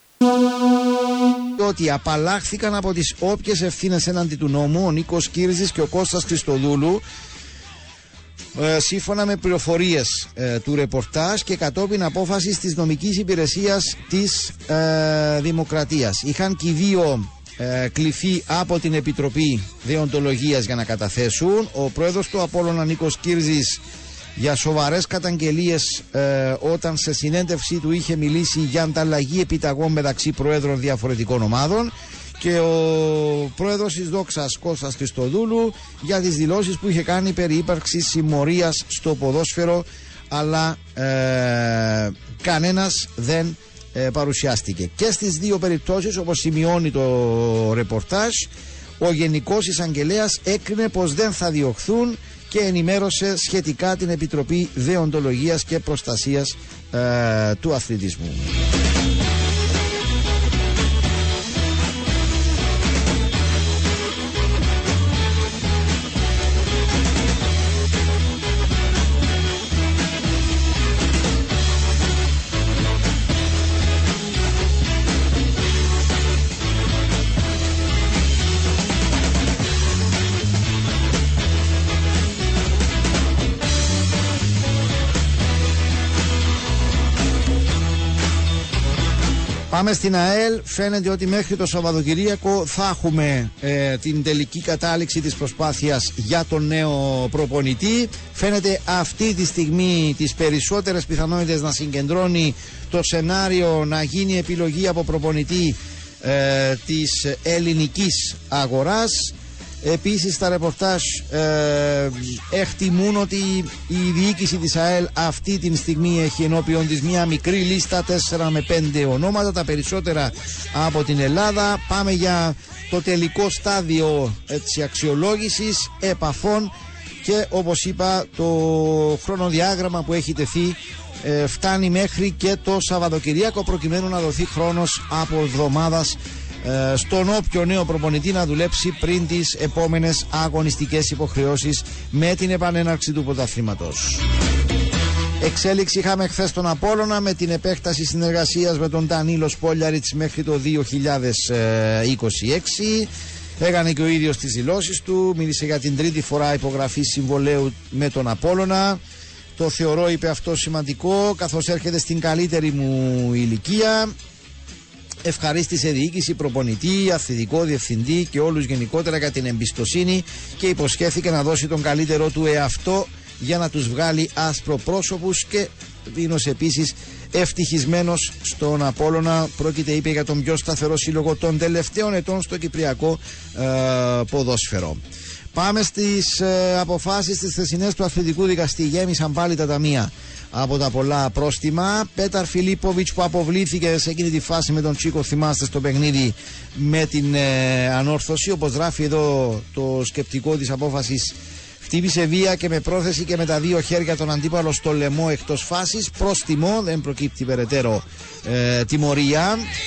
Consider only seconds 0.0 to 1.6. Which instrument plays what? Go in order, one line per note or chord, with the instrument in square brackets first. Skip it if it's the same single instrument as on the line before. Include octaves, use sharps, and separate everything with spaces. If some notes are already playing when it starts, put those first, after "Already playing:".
[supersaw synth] B3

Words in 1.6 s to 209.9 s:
ότι απαλλάχθηκαν από τις όποιες ευθύνες έναντι του νόμου ο Νίκος Κύρζης και ο Κώστας Χριστοδούλου ε, σύμφωνα με πληροφορίες ε, του ρεπορτάζ και κατόπιν απόφασης της νομικής υπηρεσίας της ε, Δημοκρατίας. Είχαν και οι δύο ε, κληθεί από την Επιτροπή Δεοντολογίας για να καταθέσουν. Ο πρόεδρος του Απόλλωνα Νίκος Κύρζης για σοβαρές καταγγελίες όταν σε συνέντευξή του είχε μιλήσει για ανταλλαγή επιταγών μεταξύ προέδρων διαφορετικών ομάδων και ο πρόεδρος της Δόξας Κώστας Χριστοδούλου για τις δηλώσεις που είχε κάνει περί ύπαρξης συμμορίας στο ποδόσφαιρο αλλά ε, κανένας δεν ε, παρουσιάστηκε. Και στις δύο περιπτώσεις όπως σημειώνει το ρεπορτάζ ο Γενικός Εισαγγελέας έκρινε πως δεν θα διωχθούν και ενημέρωσε σχετικά την Επιτροπή Δεοντολογίας και Προστασίας ε, του Αθλητισμού. Πάμε στην ΑΕΛ. Φαίνεται ότι μέχρι το Σαββατοκυριακό θα έχουμε ε, την τελική κατάληξη της προσπάθειας για τον νέο προπονητή. Φαίνεται αυτή τη στιγμή τις περισσότερες πιθανότητες να συγκεντρώνει το σενάριο να γίνει επιλογή από προπονητή ε, της ελληνικής αγοράς. Επίσης τα ρεπορτάζ ε, εκτιμούν ότι η διοίκηση της ΑΕΛ αυτή τη στιγμή έχει ενώπιον της μια μικρή λίστα 4 με 5 ονόματα τα περισσότερα από την Ελλάδα. Πάμε για το τελικό στάδιο έτσι, αξιολόγησης επαφών και όπως είπα το χρονοδιάγραμμα που έχει τεθεί ε, φτάνει μέχρι και το Σαββατοκυριακό προκειμένου να δοθεί χρόνος από εβδομάδας ε, στον όποιο νέο προπονητή να δουλέψει πριν τις επόμενες αγωνιστικές υποχρεώσεις με την επανέναρξη του πρωταθλήματος. Εξέλιξη είχαμε χθες τον Απόλλωνα με την επέκταση συνεργασίας με τον Τανίλο Σπόλιαριτς μέχρι το 2026. Έκανε και ο ίδιος τις δηλώσεις του. Μίλησε για την τρίτη φορά υπογραφή συμβολέου με τον Απόλωνα. Το θεωρώ, είπε αυτό σημαντικό, καθώς έρχεται στην καλύτερη μου ηλικία. Ευχαρίστησε διοίκηση, προπονητή, αθλητικό διευθυντή και όλους γενικότερα για την εμπιστοσύνη και υποσχέθηκε να δώσει τον καλύτερό του εαυτό για να τους βγάλει άσπροπρόσωπους και Δίνος επίσης ευτυχισμένος στον Απόλλωνα. Πρόκειται είπε για τον πιο σταθερό σύλλογο των τελευταίων ετών στο Κυπριακό ε, ποδόσφαιρο Πάμε στις ε, αποφάσεις της θεσινές του αθλητικού δικαστή γέμισαν πάλι τα ταμεία από τα πολλά πρόστιμα. Πέταρ Φιλίπποβιτς που αποβλήθηκε σε εκείνη τη φάση με τον Τσίκο, θυμάστε στο παιχνίδι με την ε, ανόρθωση. Όπως γράφει εδώ το σκεπτικό της απόφασης Χτύπησε βία και με πρόθεση και με τα δύο χέρια τον αντίπαλο στο λαιμό εκτός φάσης. Πρόστιμο, δεν προκύπτει περαιτέρω ε, τιμωρία.